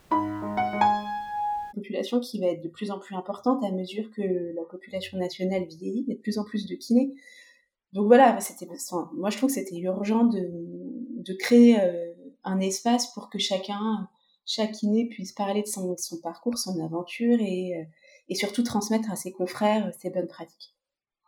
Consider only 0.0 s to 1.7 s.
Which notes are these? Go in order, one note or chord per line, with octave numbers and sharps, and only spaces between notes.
G#2 B5
G#3
F#5
G#3
G#5